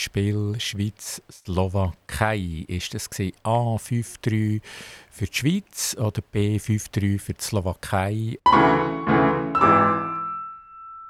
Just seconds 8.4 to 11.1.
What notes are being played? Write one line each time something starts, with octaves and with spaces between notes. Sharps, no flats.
B5
D2 C#3 E3 C#6
D2 C#3 E3
E6
G#1 G#2 E3 D6